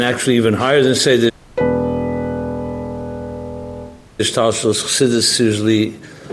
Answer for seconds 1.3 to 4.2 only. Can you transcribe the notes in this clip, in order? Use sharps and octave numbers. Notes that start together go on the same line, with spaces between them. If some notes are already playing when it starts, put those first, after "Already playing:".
E1 B4